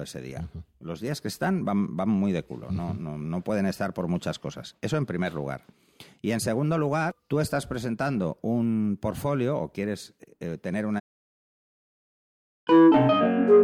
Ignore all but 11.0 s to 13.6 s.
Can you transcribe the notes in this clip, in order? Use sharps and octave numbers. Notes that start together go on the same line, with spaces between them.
E4 B4
C3 C#4 D#4 A4
G2 D#5
F#3 A#3
G#4